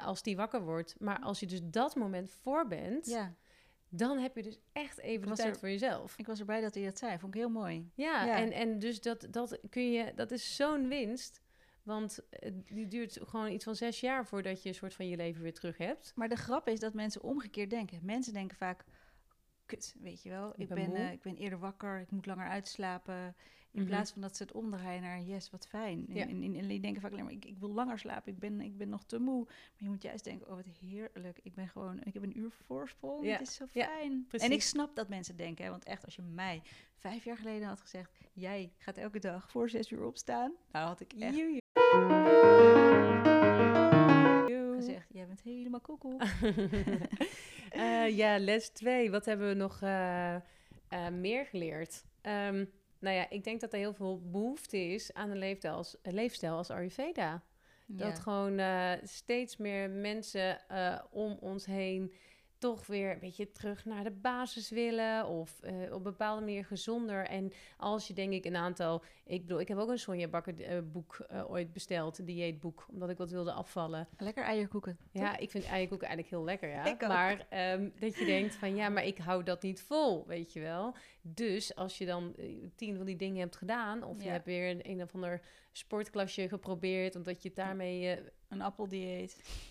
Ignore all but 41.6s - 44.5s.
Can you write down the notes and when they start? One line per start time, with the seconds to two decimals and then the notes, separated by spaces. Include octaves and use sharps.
41.77 A#4 B4
41.93 F#3
42.10 D#4
42.26 E4 A#4
42.43 G#2
42.59 A#3
42.75 C#4
42.92 G#2
43.08 A#3
43.25 D#4
43.42 G#2
43.59 A#3
43.75 E4
43.92 D#3
44.09 C#4
44.25 B4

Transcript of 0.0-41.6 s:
als die wakker wordt. Maar als je dus dat moment voor bent, Ja, dan heb je dus echt even de tijd er- voor jezelf. ik was erbij dat hij dat zei. Vond ik heel mooi. Ja, Ja. En, en dus dat, dat kun je, dat is zo'n winst. Want eh, die duurt gewoon iets van zes jaar voordat je een soort van je leven weer terug hebt. Maar de grap is dat mensen omgekeerd denken. Mensen denken vaak, kut, weet je wel. Ik ben eh, ik ben eerder wakker, ik moet langer uitslapen. In Mhm. plaats van dat ze het omdraaien naar, yes, wat fijn. Ja. En, en, en die denken vaak alleen maar, ik, ik wil langer slapen, ik ben, ik ben nog te moe. Maar je moet juist denken, oh wat heerlijk. Ik ben gewoon, ik heb een uur voorsprong, Ja, het is zo ja, fijn. en ik snap dat mensen denken, hè, want echt als je mij vijf jaar geleden had gezegd... jij gaat elke dag voor zes uur opstaan. Nou had ik echt